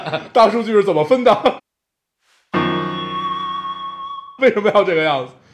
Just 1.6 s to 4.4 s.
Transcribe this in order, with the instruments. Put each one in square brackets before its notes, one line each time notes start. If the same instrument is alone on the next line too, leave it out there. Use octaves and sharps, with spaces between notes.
[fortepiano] F#2 D#3 F3 [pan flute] C#6